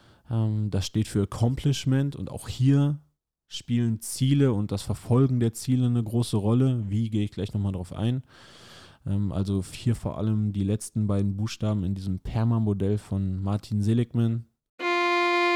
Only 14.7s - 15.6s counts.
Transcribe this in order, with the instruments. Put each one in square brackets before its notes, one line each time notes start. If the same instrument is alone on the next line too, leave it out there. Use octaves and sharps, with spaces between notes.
[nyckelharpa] F4